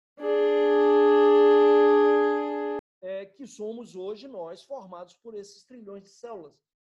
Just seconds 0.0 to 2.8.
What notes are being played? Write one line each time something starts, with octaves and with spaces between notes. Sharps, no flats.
D4 G#4